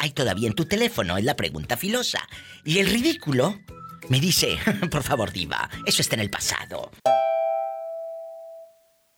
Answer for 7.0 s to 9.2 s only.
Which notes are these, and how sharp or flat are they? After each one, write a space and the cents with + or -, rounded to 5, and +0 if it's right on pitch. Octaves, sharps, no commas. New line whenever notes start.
E5 +0 G5 +0